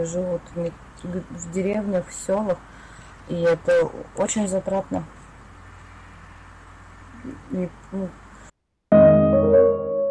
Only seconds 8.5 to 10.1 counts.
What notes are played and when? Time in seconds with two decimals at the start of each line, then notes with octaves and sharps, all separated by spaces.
8.92 F2 D#3 G#3 D#5
9.33 C#5
9.43 A#4
9.53 C#5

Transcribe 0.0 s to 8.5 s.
живут в деревнях, в селах, и это очень затратно. И, ну,